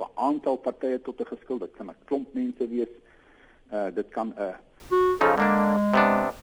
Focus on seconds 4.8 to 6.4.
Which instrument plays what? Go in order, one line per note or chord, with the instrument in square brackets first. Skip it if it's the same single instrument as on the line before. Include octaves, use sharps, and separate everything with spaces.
[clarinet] F#4
[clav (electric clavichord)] C#3 F3 D#4 [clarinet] A4
[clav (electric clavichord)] D3 A#3 D4 [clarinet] G#3
[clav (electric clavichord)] C3 B3 D4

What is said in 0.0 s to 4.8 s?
'n aantal partye tot 'n geskil, dit kan 'n klomp mense wees. Uh dit kan 'n